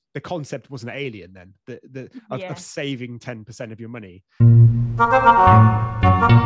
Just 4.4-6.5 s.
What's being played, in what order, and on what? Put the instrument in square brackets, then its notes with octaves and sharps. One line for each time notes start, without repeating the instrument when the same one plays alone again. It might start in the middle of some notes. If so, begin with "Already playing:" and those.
Already playing: [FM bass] A#2
[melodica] A#3 A#4
C4 C5
A#3 A#4
F#3 F#4
[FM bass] F#2
A2
[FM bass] F#2 [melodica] F#3 F#4
[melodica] A#3 A#4
[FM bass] A#2